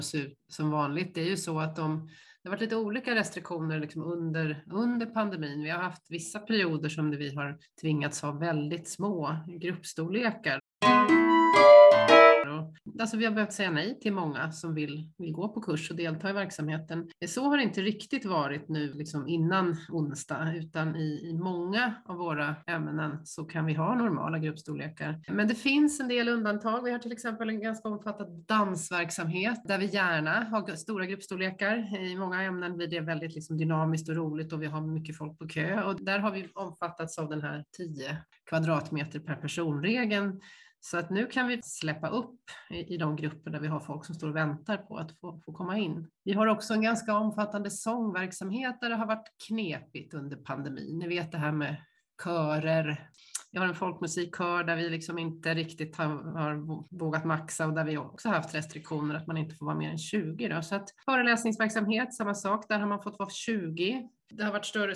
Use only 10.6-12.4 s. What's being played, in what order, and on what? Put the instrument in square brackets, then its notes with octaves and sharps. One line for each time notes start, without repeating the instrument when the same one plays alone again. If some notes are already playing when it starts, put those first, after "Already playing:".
[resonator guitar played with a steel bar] G#3 B3
[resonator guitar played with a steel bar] A3 [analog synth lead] E4
[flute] B5
[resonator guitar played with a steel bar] G#4 D5 [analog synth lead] F5
[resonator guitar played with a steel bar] A2 [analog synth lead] C6
[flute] E4 [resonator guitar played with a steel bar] A#4 G#5 [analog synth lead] D5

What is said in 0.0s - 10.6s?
se ut som vanligt. Det är ju så att de det har varit lite olika restriktioner liksom under, under pandemin. Vi har haft vissa perioder som vi har tvingats ha väldigt små gruppstorlekar.